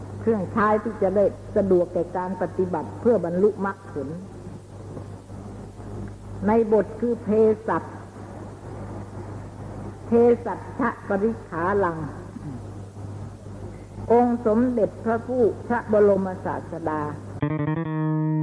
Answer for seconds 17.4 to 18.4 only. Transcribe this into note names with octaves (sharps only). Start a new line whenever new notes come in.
D3
D#3
D3
D#3
E3
D#3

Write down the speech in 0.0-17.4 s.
เครื่องใช้ที่จะได้สะดวกแก่การปฏิบัติเพื่อบรรลุมรรคผลในบทคือเพสัตเทสัตชะปริขาลังองค์สมเด็จพระผู้พระบรมศาสดา